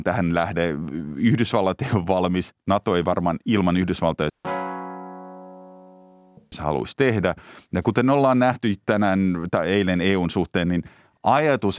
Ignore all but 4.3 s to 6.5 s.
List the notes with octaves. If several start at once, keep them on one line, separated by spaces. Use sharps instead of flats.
F#3 C#4 B4 F5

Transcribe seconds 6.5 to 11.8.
se haluaisi tehdä. Ja kuten ollaan nähty tänään tai eilen EUn suhteen, niin ajatus,